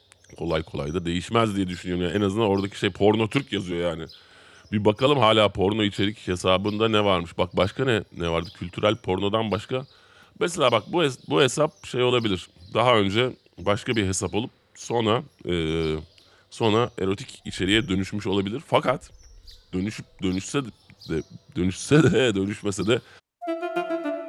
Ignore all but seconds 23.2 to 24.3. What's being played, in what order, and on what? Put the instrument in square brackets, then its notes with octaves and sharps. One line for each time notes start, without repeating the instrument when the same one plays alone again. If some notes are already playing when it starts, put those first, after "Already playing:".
[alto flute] F5
[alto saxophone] E4 [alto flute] E5
[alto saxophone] F4
F4
E4
D4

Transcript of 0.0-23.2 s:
kolay kolay da değişmez diye düşünüyorum. Yani en azından oradaki şey porno Türk yazıyor yani. Bir bakalım hala porno içerik hesabında ne varmış. Bak başka ne ne vardı? Kültürel pornodan başka. Mesela bak bu bu hesap şey olabilir. Daha önce başka bir hesap olup sonra e, sonra erotik içeriğe dönüşmüş olabilir. Fakat dönüşüp dönüşse de dönüşse de dönüşmese de